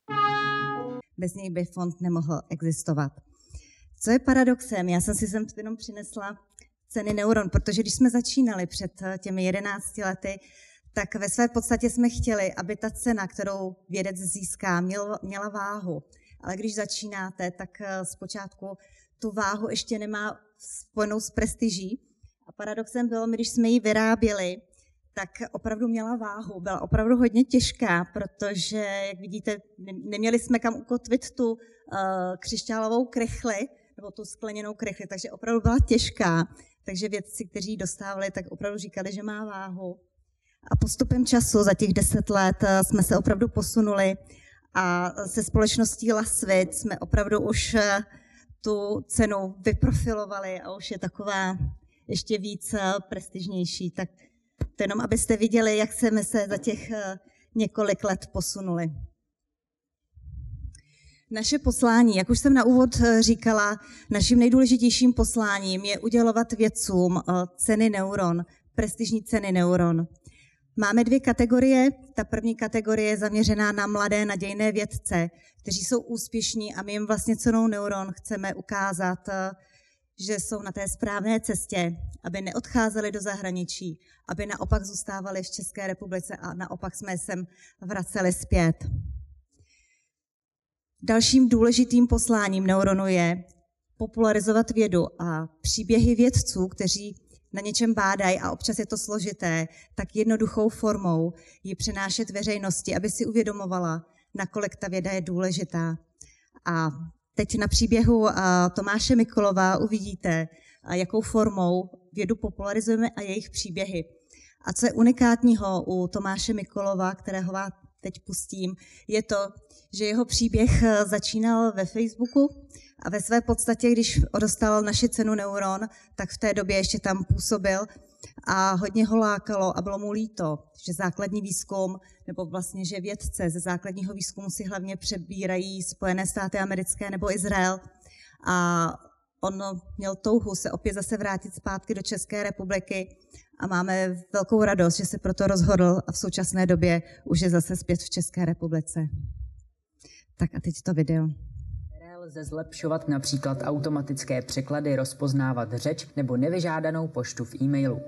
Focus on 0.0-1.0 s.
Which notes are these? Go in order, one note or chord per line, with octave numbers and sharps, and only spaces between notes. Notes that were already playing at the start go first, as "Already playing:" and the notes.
C#3 G#4
C#3
C#3
C#3
B3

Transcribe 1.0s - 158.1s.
Bez něj by fond nemohl existovat. Co je paradoxem? Já jsem si sem jenom přinesla ceny Neuron, protože když jsme začínali před těmi 11 lety, tak ve své podstatě jsme chtěli, aby ta cena, kterou vědec získá, měla váhu. Ale když začínáte, tak eh, zpočátku tu váhu ještě nemá spojenou s prestiží. A paradoxem bylo, my když jsme ji vyráběli, tak opravdu měla váhu, byla opravdu hodně těžká, protože, jak vidíte, neměli jsme kam ukotvit tu uh, křišťálovou krychli, nebo tu skleněnou krychli, takže opravdu byla těžká. Takže vědci, kteří ji dostávali, tak opravdu říkali, že má váhu. A postupem času, za těch deset let, eh, jsme se opravdu posunuli a se společností Lasvit jsme opravdu už eh, tu cenu vyprofilovali a už je taková ještě víc eh, prestižnější. Tak to jenom, abyste viděli, jak jsme se za těch eh, několik let posunuli. Naše poslání, jak už jsem na úvod říkala, naším nejdůležitějším posláním je udělovat vědcům ceny neuron, prestižní ceny neuron. Máme dvě kategorie. Ta první kategorie je zaměřená na mladé nadějné vědce, kteří jsou úspěšní a my jim vlastně cenou Neuron chceme ukázat, že jsou na té správné cestě, aby neodcházeli do zahraničí, aby naopak zůstávali v České republice a naopak jsme sem vraceli zpět. Dalším důležitým posláním Neuronu je popularizovat vědu a příběhy vědců, kteří na něčem bádají a občas je to složité, tak jednoduchou formou ji přenášet veřejnosti, aby si uvědomovala, nakolik ta věda je důležitá. A teď na příběhu Tomáše Mikolova uvidíte, jakou formou vědu popularizujeme a jejich příběhy. A co je unikátního u Tomáše Mikolova, kterého vás teď pustím, je to, že jeho příběh začínal ve Facebooku a ve své podstatě, když dostal naši cenu Neuron, tak v té době ještě tam působil a hodně ho lákalo a bylo mu líto, že základní výzkum, nebo vlastně, že vědce ze základního výzkumu si hlavně přebírají Spojené státy americké nebo Izrael a on měl touhu se opět zase vrátit zpátky do České republiky a máme velkou radost, že se proto rozhodl a v současné době už je zase zpět v České republice. Tak a teď to video. Lze zlepšovat například automatické překlady, rozpoznávat řeč nebo nevyžádanou poštu v e-mailu.